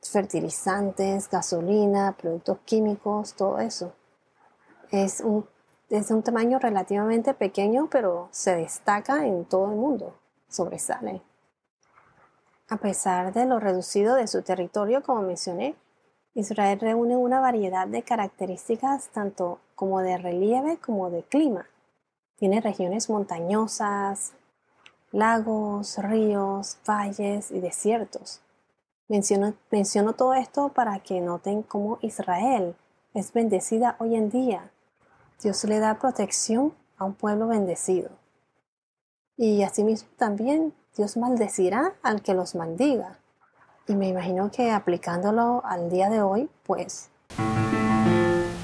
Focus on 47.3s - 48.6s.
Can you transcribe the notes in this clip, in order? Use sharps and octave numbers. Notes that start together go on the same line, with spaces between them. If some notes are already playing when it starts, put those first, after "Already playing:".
A2
A2
A3
A2
F3